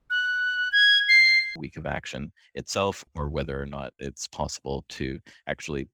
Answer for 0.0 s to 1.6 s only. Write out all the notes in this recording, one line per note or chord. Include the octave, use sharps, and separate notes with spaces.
F#6
G#6
C7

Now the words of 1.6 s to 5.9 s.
week of action itself or whether or not it's possible to actually